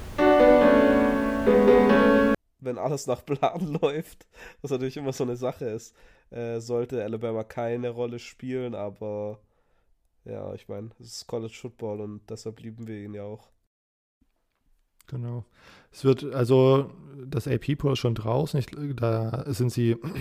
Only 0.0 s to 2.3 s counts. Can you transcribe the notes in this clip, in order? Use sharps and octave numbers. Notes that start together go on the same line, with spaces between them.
D4 F#4
B3 D4
A3 C#4
G#3 B3
G#3 B3
A3 C#4